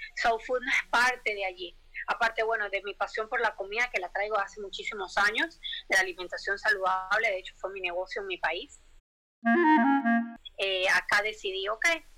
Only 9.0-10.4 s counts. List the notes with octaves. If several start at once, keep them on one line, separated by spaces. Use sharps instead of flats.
A#3
F4
D#4
A#3
C#4
A#3